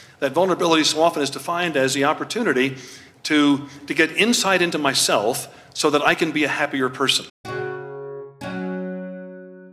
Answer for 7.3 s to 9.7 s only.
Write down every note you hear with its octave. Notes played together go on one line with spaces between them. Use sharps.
C#3 F#4
F#3 C#4